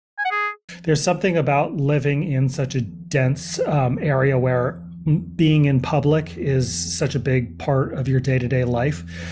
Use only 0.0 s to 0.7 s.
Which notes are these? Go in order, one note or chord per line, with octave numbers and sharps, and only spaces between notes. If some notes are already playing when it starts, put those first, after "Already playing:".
G#5
F#5
G#4